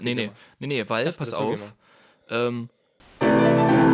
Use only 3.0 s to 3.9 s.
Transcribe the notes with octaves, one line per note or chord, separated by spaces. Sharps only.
C3 E3 A3 D5
D5
E5
A5
C3 E3 A3 G5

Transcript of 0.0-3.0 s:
Nee, ich nee, nee, nee, weil, dachte, pass auf, ähm,